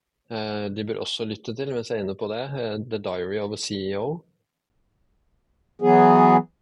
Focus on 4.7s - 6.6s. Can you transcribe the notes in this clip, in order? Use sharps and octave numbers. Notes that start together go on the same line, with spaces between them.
E3 F#3 B3 G#4